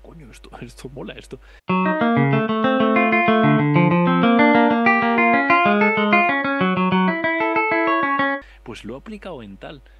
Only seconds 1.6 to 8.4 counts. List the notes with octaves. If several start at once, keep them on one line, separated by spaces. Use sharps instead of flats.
F#3
D#4
A#3
C#3
A3
A3
C4
A3
F4
F4
A3
D3
D3
F3
F3
C4
A#3
D4
A#3
A#3
G4
A#3
F4
C#4
F4
G#3
A4
G#3
F4
C#4
C#4
F#3
F#3
F#3
E4
E4
A4
A4
E4
C#5
C#4
C#4